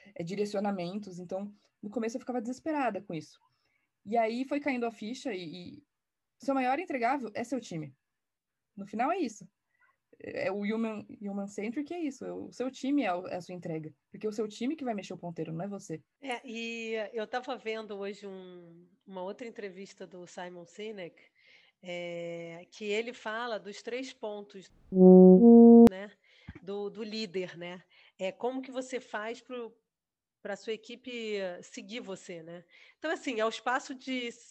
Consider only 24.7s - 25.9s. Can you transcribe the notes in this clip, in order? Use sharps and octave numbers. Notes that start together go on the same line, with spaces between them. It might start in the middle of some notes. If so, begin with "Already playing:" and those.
F#3
A#3